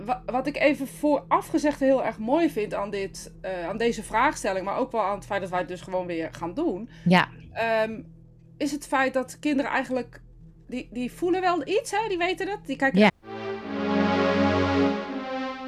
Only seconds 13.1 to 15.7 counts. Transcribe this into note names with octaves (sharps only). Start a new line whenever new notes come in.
A2 G4
F#2 G#3 C#4
C4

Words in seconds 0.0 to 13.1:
wat ik even vooraf gezegd heel erg mooi vind aan, dit, eh, aan deze vraagstelling, maar ook wel aan het feit dat wij het dus gewoon weer gaan doen, ja, ehm, is het feit dat kinderen eigenlijk, die, die voelen wel iets, hè? die weten het, die kijken Ja.